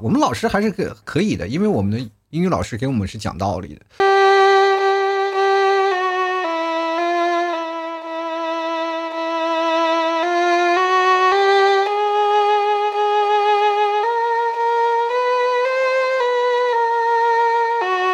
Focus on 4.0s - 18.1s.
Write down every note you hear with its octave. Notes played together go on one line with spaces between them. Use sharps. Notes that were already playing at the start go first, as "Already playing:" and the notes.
Already playing: G4
G4
G4
F#4
E4
F4
E4
E4
E4
F4
F#4
G4
G#4
G#4
A#4
A#4
B4
C5
B4
A#4
F#4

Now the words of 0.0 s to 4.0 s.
我们老师还是可可以的，因为我们的英语老师给我们是讲道理的，